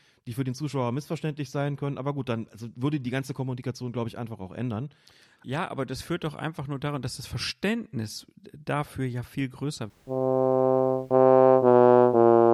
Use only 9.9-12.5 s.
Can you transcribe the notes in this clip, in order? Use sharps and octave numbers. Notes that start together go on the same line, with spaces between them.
C3
C3
B2
A#2